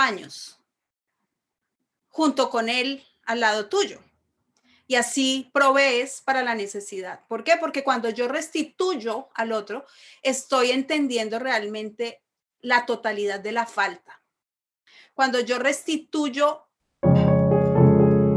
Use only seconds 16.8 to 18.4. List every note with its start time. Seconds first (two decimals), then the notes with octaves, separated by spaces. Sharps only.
17.03 F2 C#3 F3 G#3 C#5
17.28 C#5
17.51 G#4
17.75 F2 C#3 F3 G#3 A4
18.00 G#4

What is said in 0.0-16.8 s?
años junto con él al lado tuyo? Y así provees para la necesidad. ¿Por qué? Porque cuando yo restituyo al otro, estoy entendiendo realmente la totalidad de la falta. Cuando yo restituyo